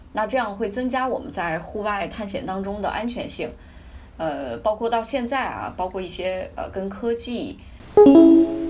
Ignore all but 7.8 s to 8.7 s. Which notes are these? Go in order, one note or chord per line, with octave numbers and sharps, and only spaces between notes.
G#4
C#4
E4